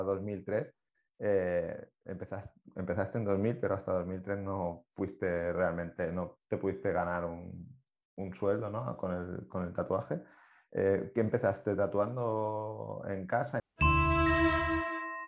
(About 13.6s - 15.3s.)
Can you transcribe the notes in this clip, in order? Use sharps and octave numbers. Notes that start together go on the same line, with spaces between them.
E1 D2 E4 C6 E7
A#6